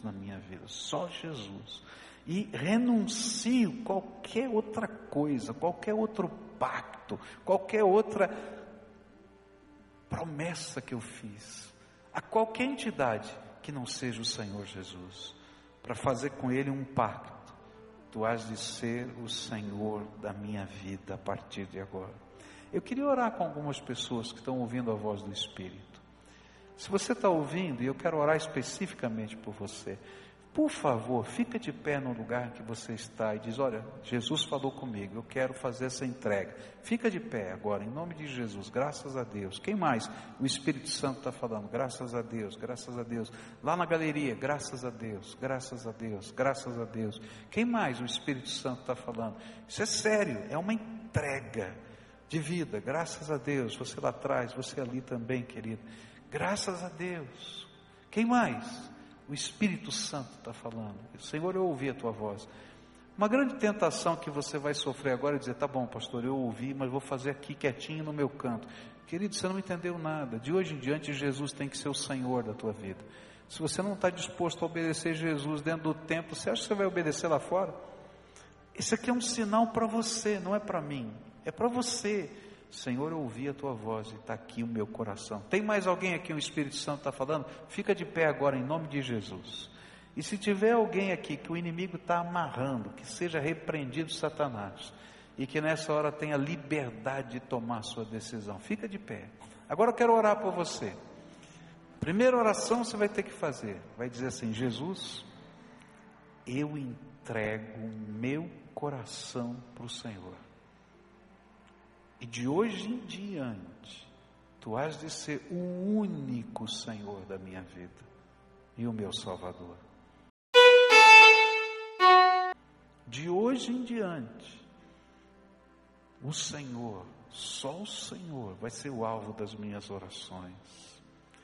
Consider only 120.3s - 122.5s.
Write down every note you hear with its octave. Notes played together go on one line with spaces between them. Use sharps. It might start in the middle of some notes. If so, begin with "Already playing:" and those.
B4
A4
F#4